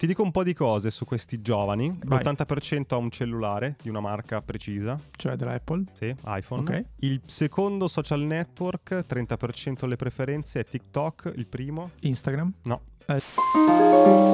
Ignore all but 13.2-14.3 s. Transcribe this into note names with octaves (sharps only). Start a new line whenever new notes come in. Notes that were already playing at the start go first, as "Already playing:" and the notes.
C6
D#4
F3
G#4
C#5
G3